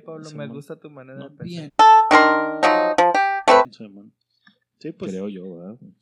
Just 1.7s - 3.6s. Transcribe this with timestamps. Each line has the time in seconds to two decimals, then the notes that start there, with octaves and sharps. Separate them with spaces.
1.79 A4
2.11 D#3 D4 A#4 C6
2.63 F3 F#3 D#4
2.98 F3
3.15 G4
3.48 A3 C4 F#4 B4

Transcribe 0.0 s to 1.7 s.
Pablo. Me man. gusta tu manera No, de pensar.